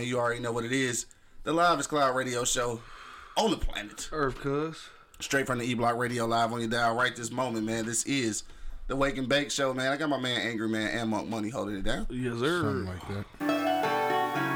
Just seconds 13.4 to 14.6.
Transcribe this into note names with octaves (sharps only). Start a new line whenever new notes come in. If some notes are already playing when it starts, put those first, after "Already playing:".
Already playing: G2 E3 G3 D4
E5
F#5
B2 G3 D4 A4
F#4
C#3 F#3 A3 C#4 E4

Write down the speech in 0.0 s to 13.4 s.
You already know what it is. The Live Cloud Radio Show on the planet. Earth, cuz. Straight from the E Block Radio Live on your dial right this moment, man. This is the Wake and Bake Show, man. I got my man Angry Man and Monk Money holding it down. Yes, sir. Something sir. like that.